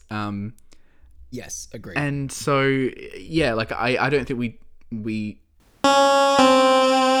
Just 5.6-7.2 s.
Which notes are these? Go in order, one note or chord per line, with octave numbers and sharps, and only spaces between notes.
C#4
C4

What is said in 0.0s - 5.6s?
Um, Yes, agree. and so yeah like i i don't think we we